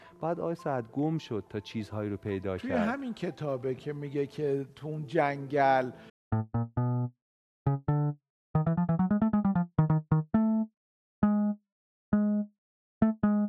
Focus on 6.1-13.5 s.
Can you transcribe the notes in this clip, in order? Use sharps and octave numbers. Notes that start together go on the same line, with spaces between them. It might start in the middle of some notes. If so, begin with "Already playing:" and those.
A2
A#2
B2
C#3
D3
D#3
E3
F3
E3
F#3
G#3
A3
G#3
G3
F3
D#3
D#3
D#3
A3
G#3
G#3
A3
G#3